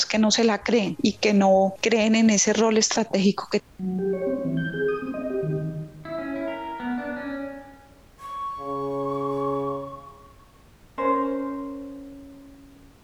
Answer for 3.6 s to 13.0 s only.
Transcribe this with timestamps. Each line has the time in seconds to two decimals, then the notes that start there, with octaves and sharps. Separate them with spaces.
3.79 F#3
3.99 G4
4.13 C#5
4.27 C4
4.45 E3
4.57 G6
4.73 G#4
4.88 D#6
5.02 C4
5.14 D#5
5.30 G4
5.43 D#3
6.05 E4
6.18 C#4
6.36 E4
6.48 A#4
6.80 B3
6.98 D4
7.16 C#4
8.20 C#6
8.60 C#3
10.98 C#4 A#4 C5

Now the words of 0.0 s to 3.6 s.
es que no se la creen y que no creen en ese rol estratégico que